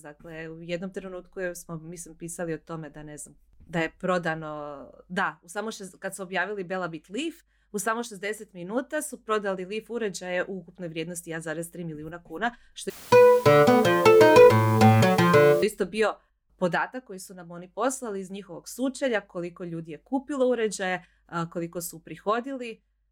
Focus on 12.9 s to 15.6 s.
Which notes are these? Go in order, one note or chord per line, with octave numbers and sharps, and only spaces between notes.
B4
D3
B3
F3
A4
D#4
B4
A2
A2
F#3
F3
D3